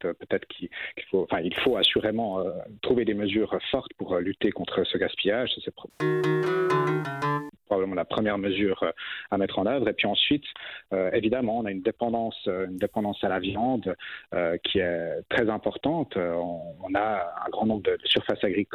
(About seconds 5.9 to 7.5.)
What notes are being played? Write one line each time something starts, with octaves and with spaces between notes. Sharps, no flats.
D#3 F#4
D#3
G3
E3 F#3
D3 E3
D#3
C#3
D3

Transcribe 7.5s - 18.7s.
probablement la première mesure euh, à mettre en œuvre. Et puis ensuite, euh, évidemment, on a une dépendance, une dépendance à la viande qui est très importante. On, on, a un grand nombre de, de surfaces agricoles